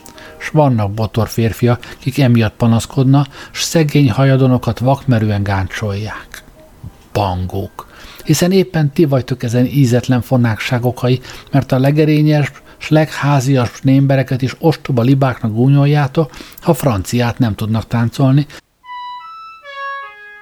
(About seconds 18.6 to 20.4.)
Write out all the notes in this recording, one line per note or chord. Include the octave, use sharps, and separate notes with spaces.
B5
E6
C#5
G#4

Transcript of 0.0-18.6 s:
s vannak botor férfiak, kik emiatt panaszkodna, s szegény hajadonokat vakmerően gáncsolják. Bangók. Hiszen éppen ti vagytok ezen ízetlen fonákságokai, mert a legerényes, s legházias némbereket is ostoba libáknak gúnyoljátok, ha franciát nem tudnak táncolni,